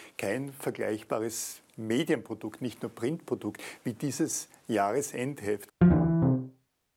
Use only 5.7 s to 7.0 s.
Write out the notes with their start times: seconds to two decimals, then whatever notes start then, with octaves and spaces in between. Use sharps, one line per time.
5.81 F3
5.90 D2 D3 E3
6.22 C3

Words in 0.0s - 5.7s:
kein vergleichbares Medienprodukt, nicht nur Printprodukt, wie dieses Jahresendheft.